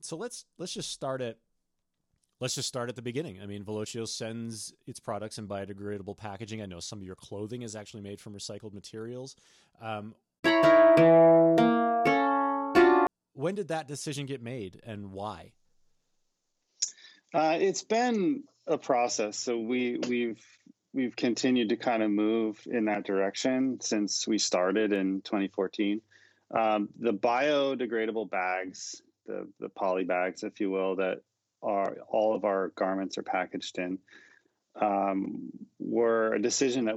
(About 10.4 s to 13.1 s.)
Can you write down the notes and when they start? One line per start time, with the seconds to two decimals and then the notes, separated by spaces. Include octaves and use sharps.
10.44 E4 C#5 A#5 B5
10.63 D#4 E4 A#4
10.97 E3
11.58 A#3
12.05 C#4 A4
12.75 C#4 D4 F4 F#4